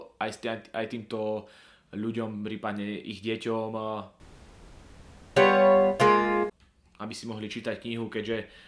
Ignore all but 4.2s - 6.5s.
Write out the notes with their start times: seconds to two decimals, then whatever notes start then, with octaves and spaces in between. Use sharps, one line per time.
5.36 G3 B3 F4 C#5
6.00 G#3 A#3 F4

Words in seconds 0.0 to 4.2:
aj, aj týmto ľuďom, prípadne ich deťom,